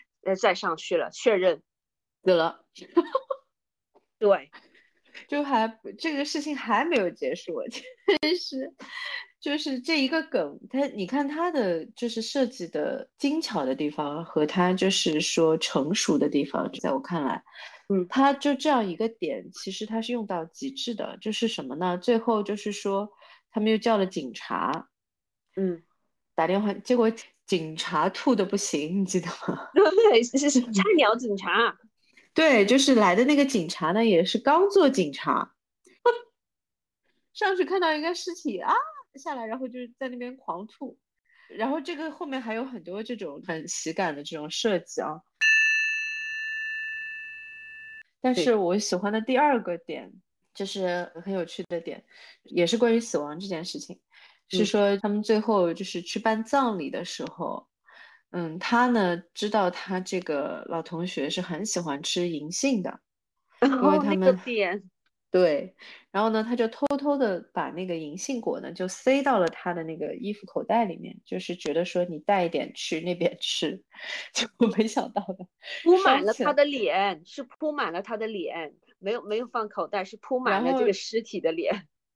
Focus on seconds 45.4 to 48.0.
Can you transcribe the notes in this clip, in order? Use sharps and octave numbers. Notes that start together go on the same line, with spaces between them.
A6 E7 F7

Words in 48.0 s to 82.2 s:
但是我喜欢的第二个点就是很有趣的点，也是关于死亡这件事情，是说他们最后就是去办葬礼的时候，嗯，他呢知道他这个老同学是很喜欢吃银杏的。因为他们对，然后呢，他就偷偷的把那个银杏果呢，就塞到了他的那个衣服口袋里面，就是觉得说你带一点去那边吃，结果没想到的，铺满了他的脸，是铺满了他的脸，没有没有放口袋，是铺满了这个尸体的脸。